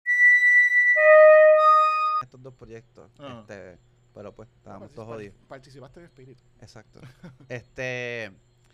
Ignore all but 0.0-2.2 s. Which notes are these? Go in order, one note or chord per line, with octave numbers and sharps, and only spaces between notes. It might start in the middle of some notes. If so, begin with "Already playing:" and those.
B6
D#5
D#6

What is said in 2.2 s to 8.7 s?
estos dos proyectos. Ajá. Este, pero pues, Ah, estábamos participa- todos jodidos. Participaste en espíritu. Exacto. este,